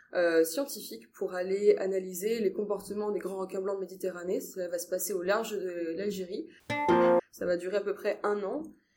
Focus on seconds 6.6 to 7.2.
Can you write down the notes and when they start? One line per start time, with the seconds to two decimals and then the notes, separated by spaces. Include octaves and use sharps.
6.70 D4
6.88 F3 A#3 C4 F4 C5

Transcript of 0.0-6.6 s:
euh, scientifique pour aller analyser les comportements des grands requins blancs de Méditerranée. Ça va se passer au large de l'Algérie.